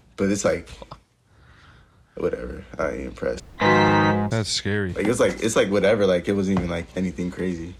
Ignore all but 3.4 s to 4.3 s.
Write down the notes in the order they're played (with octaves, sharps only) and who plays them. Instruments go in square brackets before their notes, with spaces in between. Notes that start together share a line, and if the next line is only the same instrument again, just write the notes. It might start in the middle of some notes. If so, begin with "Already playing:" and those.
[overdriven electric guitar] G#2 [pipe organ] D#3 D#4 [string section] F3 C5 B6 [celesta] F#4 B4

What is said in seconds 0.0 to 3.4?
But it's like whatever. I ain't impressed.